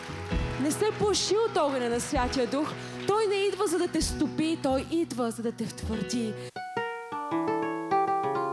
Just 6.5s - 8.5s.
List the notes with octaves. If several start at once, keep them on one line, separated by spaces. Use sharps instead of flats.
F#5
A#4
D4
E3
A4
C#5
G4
G4
C#3
F4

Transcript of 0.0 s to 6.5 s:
Не се плаши от огъня на Святия Дух, той не идва за да те стопи, той идва за да те втвърди,